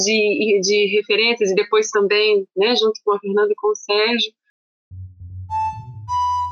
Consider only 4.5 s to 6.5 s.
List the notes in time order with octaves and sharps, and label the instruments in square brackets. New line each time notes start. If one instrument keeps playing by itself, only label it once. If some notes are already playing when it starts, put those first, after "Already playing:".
[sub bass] F#2
F2
F#2
[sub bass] F2 [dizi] A5
[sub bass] F#2
F2
A2
B2
G#2
[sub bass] F2 [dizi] B5